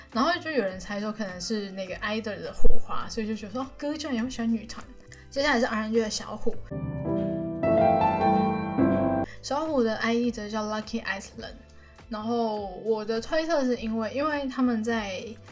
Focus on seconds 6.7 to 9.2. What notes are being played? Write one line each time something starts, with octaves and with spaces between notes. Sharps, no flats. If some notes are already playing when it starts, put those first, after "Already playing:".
Already playing: E1 D2 C3 G3 D4 D5
G2 E3 G3 B3 E4
G1 F2 E3 A3 E5
F5
G5
A5
G2 E3 A3 G5
G1 G2 F3 C4 E4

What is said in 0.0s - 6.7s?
然后就有人猜说可能是那个 Idol 的火花，所以就觉得说哥居然也会喜欢女团。接下来是 RNG 的小虎，